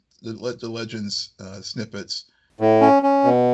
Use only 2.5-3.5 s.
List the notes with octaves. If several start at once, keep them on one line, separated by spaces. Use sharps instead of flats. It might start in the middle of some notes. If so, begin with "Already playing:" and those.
A2
C#4
C#4
B2